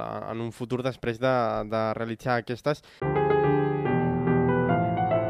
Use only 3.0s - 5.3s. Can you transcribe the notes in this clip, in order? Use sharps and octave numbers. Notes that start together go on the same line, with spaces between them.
D2 D3 F3 G4
G#4
G#4
D2 D3 F3 G4
F1 E2 B2 G4
F1 E2 B2 G4
B4
A1 A2 F3 F5
F#5
A2 F3 E5